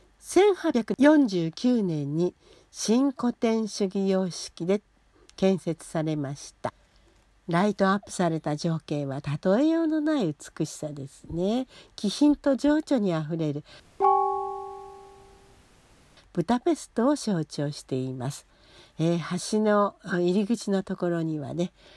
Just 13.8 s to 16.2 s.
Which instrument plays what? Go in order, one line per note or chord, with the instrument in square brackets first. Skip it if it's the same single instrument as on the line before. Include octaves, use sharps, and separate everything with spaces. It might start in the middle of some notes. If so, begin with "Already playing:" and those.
[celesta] G4 G5 G#5 C#6